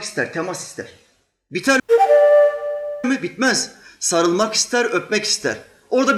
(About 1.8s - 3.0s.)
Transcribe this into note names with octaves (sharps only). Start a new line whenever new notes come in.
A#4
G5
D5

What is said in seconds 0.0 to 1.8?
ister, temas ister. Biter